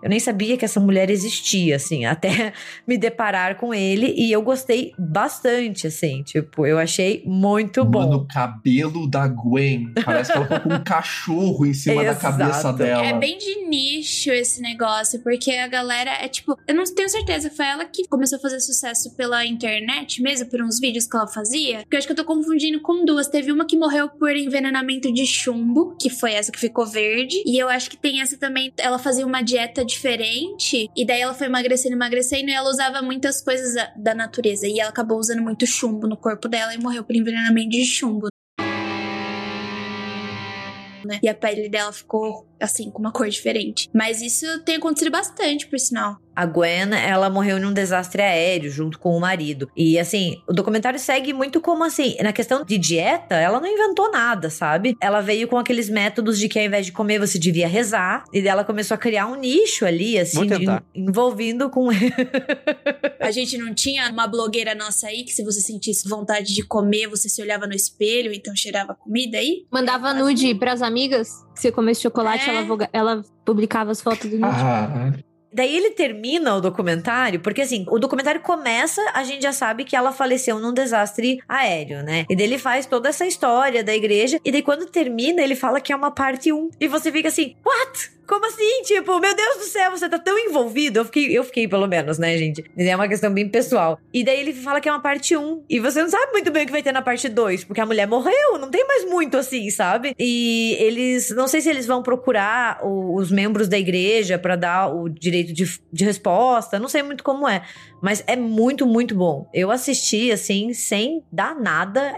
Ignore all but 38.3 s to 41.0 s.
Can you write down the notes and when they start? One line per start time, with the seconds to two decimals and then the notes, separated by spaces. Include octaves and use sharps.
38.59 G#2 G3 C4 E4 G4 C#5 G#5 D6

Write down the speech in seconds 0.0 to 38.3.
Eu nem sabia que essa mulher existia, assim, até me deparar com ele. E eu gostei bastante, assim. Tipo, eu achei muito bom. Mano, o cabelo da Gwen. Parece que ela colocou um cachorro em cima da Exato. cabeça dela. É bem de nicho esse negócio, porque a galera é tipo. Eu não tenho certeza, foi ela que começou a fazer sucesso pela internet mesmo, por uns vídeos que ela fazia. Porque eu acho que eu tô confundindo com duas. Teve uma que morreu por envenenamento de chumbo, que foi essa que ficou verde. E eu acho que tem essa também. Ela fazia uma dieta diferente, e daí ela foi emagrecendo, emagrecendo, e ela usava muitas coisas da, natureza. E ela acabou usando muito chumbo no corpo dela e morreu por envenenamento de chumbo,